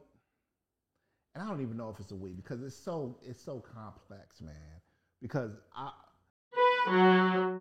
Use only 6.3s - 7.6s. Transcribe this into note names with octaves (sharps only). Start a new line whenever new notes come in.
B4
F#3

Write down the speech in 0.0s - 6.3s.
and I don't even know if it's a we because it's so it's so complex, man. Because I